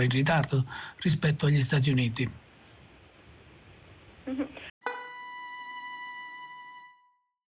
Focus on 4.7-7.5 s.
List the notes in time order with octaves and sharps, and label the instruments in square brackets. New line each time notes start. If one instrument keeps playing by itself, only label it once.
[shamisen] B4 [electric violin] B5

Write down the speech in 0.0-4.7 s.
in ritardo rispetto agli Stati Uniti. Mm-hmm.